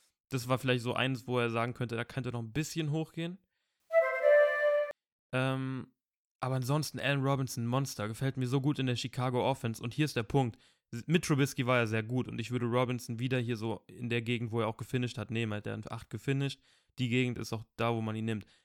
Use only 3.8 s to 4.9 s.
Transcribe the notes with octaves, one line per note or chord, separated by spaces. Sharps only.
E5
C5
C5
D5